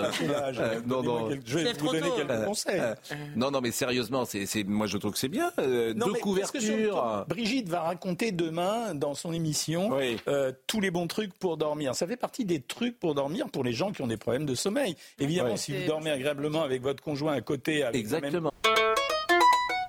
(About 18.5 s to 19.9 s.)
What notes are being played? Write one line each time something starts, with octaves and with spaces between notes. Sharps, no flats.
A3
A3
C#5
D#5
F4
B5
B5
F#5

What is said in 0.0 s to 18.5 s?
l'âge. Euh, non, non. Je vais vous donner quelques conseils. Euh, non, non, mais sérieusement, c'est, moi je trouve que c'est bien. deux couvertures. Brigitte va raconter demain dans son émission euh, tous les bons trucs pour dormir. Ça fait partie des trucs pour dormir pour les gens qui ont des problèmes de sommeil. Évidemment, si vous dormez agréablement avec votre conjoint à côté, avec Exactement.